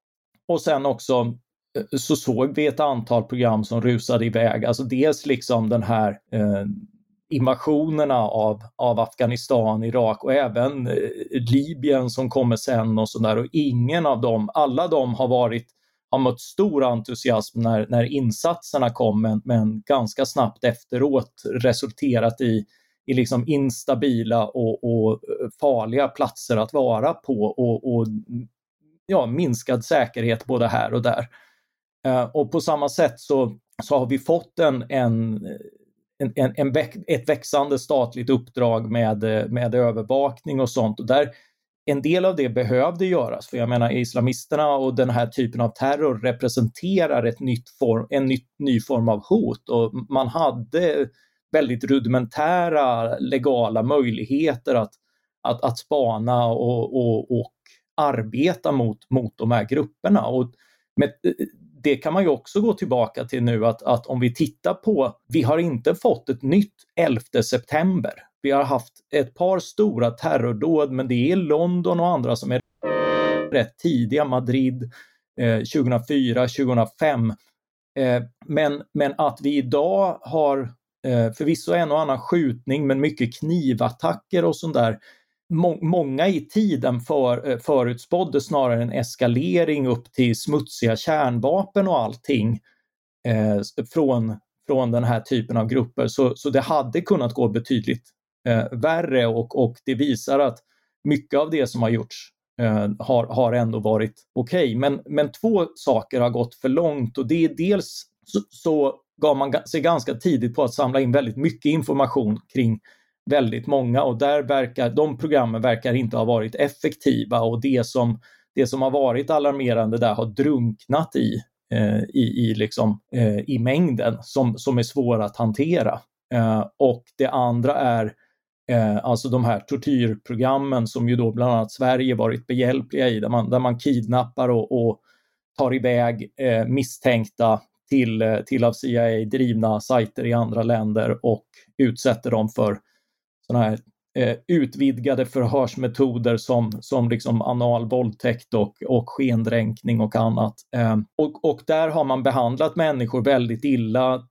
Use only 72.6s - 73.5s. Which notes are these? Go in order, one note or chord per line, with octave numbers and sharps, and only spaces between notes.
G1 D#2 D#4 C5 D5 D#5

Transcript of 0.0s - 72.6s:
och sen också eh, så såg vi ett antal program som rusade iväg, alltså dels liksom den här eh, invasionerna av, av Afghanistan, Irak och även eh, Libyen som kommer sen och sådär och ingen av dem, alla de har varit har mött stor entusiasm när, när insatserna kom men, men ganska snabbt efteråt resulterat i, i liksom instabila och, och eh, farliga platser att vara på och, och ja, minskad säkerhet både här och där. Eh, och på samma sätt så, så har vi fått en, en en, en, ett växande statligt uppdrag med, eh, med övervakning och sånt. Och där en del av det behövde göras, för jag menar islamisterna och den här typen av terror representerar ett nytt form, en ny, ny form av hot och man hade väldigt rudimentära legala möjligheter att, att, att spana och, och, och arbeta mot, mot de här grupperna. Och med, eh, det kan man ju också gå tillbaka till nu att, att om vi tittar på, vi har inte fått ett nytt 11 september. Vi har haft ett par stora terrordåd, men det är London och andra som är